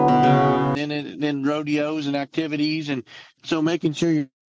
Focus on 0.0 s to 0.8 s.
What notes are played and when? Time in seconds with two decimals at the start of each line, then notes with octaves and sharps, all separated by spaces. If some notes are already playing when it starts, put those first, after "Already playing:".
Already playing: D3 F#3 B3 E4
0.08 B2
0.23 C#3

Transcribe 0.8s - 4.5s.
then, it, then rodeos and activities. And so making sure your,